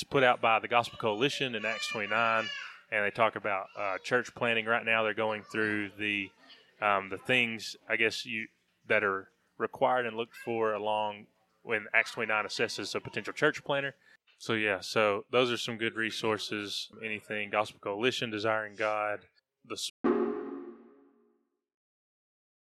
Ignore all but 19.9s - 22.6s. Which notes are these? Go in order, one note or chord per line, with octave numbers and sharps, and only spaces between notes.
A#3 C#4 F4 F#4 G#4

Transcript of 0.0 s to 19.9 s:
put out by the Gospel Coalition in Acts 29, and they talk about uh, church planting. Right now, they're going through the um, the things I guess you that are required and looked for along when Acts 29 assesses a potential church planner. So yeah, so those are some good resources. Anything Gospel Coalition, Desiring God, the